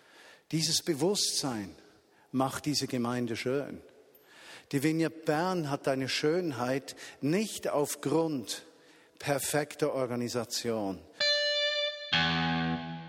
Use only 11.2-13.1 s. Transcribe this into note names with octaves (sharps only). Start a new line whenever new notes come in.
D5
E2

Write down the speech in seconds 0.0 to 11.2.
Dieses Bewusstsein macht diese Gemeinde schön. Die Vineyard Bern hat eine Schönheit nicht aufgrund perfekter Organisation,